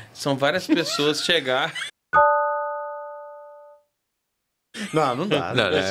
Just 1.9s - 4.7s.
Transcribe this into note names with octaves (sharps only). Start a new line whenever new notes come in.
D5 A5 D#6 F#6